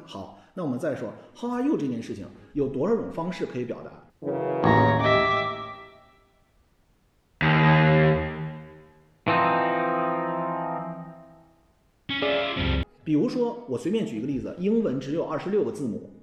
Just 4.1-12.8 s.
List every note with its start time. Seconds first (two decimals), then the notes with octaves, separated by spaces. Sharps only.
4.24 F#2 C#3 E3
4.64 A1 D#2 C#5 A#5
5.00 G4 D#5 E5 D6
7.42 D#2
9.28 E3 F3 C4 D#4
12.10 C#4
12.22 C#4 F4 G#4 D5 E5
12.57 C#2 F#2 F3 G3 C4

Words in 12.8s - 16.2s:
比如说，我随便举一个例子，英文只有二十六个字母。